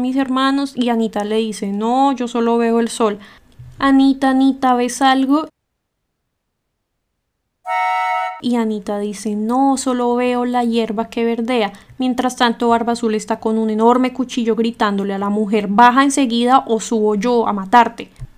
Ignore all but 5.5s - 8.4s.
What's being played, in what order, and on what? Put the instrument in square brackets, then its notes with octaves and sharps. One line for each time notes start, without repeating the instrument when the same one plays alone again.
[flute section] E5 F#5 A#5 E6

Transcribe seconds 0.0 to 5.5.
mis hermanos? Y Anita le dice, no, yo solo veo el sol. Anita, Anita, ¿ves algo?